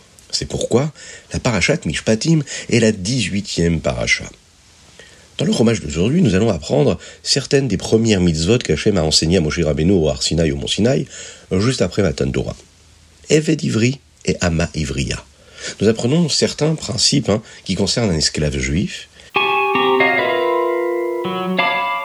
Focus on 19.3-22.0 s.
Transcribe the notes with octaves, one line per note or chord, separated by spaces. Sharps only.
G4 G#5 A5 C#6
C4 G4 A#5 C#6
F#4 C#5 D#5 F5
F4 A#4 B4 E5 F5
F#3
C#5 F5 A5 B5 D6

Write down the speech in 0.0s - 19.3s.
C'est pourquoi la parachat Mishpatim est la 18e paracha. Dans le hommage d'aujourd'hui, nous allons apprendre certaines des premières mitzvot qu'Hachem a enseignées à Moshe Rabbeinu au Arsinaï au Mont Sinaï, juste après Matan Torah. Eved Ivri et Ama Ivriya. Nous apprenons certains principes hein, qui concernent un esclave juif,